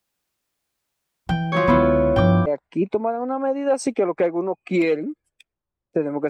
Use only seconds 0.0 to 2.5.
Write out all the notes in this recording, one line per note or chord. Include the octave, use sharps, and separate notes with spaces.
E3 G5
F3 F#3 C#5
C#2 D3 B3 E4 F4
G2 F3 G5 D6